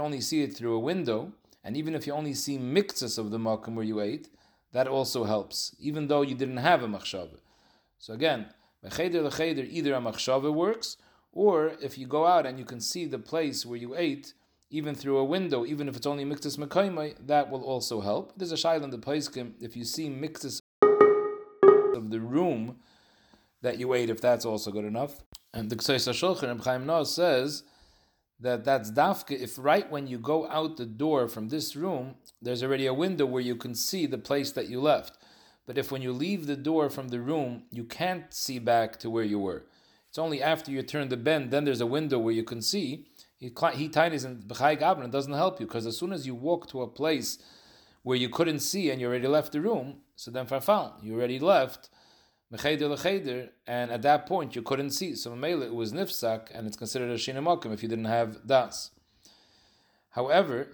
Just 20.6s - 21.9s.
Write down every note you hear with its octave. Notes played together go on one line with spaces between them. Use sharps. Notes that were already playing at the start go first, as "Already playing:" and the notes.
G#4
G#4
G4
G#4